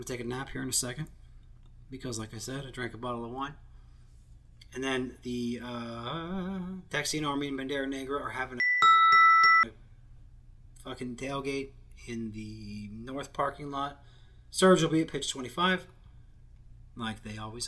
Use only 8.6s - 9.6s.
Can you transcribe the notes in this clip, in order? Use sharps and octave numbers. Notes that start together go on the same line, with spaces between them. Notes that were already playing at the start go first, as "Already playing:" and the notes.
Already playing: B6
E6
B6
B6